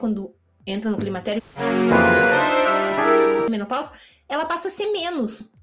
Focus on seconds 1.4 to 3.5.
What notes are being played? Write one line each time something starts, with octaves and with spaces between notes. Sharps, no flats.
C#3 F#3 A#3
F2 E3 B3 F4 B4
D4 D#4 F4 C5 E5 A5 A#5
G3 E5
D4 E4 G4 G#4 A#4 G5